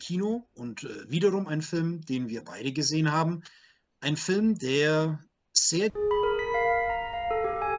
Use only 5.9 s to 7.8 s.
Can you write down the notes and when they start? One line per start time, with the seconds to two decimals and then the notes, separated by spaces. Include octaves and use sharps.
5.95 G#4
6.11 B5
6.23 A#4
6.39 B6
6.54 F5
6.90 A#5
7.13 F5
7.31 A4
7.44 G4
7.62 G#5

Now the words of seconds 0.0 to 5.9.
Kino und äh, wiederum ein Film, den wir beide gesehen haben. Ein Film, der sehr